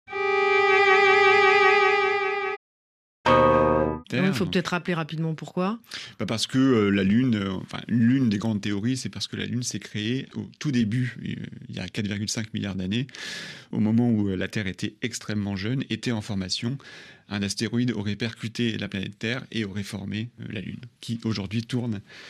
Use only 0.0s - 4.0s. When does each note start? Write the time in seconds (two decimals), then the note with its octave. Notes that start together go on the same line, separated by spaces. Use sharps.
0.12 G4 G#4
3.26 D#2 B2 C5 A#5 C#6 D#6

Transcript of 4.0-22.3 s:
Terre. Il faut peut-être rappeler rapidement pourquoi. Bah parce que euh, la Lune, euh, enfin, l'une des grandes théories, c'est parce que la Lune s'est créée au tout début, il y a 4,5 milliards d'années, au moment où la Terre était extrêmement jeune, était en formation. Un astéroïde aurait percuté la planète Terre et aurait formé la Lune, qui aujourd'hui tourne